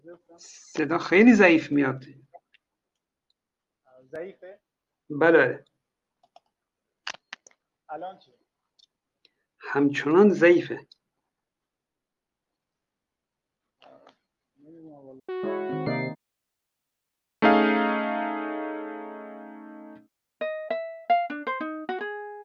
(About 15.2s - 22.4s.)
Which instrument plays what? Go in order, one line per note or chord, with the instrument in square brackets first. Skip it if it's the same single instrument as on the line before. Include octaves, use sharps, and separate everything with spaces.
[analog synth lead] F#4
[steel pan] G#3 E4 C#5
[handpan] D#3 C4
[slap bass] C3 [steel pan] A#3 D#4 D5 [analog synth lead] C7
[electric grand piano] A3 C#4 D#4 G#4 F5
[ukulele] D#5
E5
F5
D4
C5
D#4
F#4
G#4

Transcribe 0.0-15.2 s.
صدا خیلی ضعیف میاد. ضعیفه؟ بله الان چی؟ همچنان ضعیفه.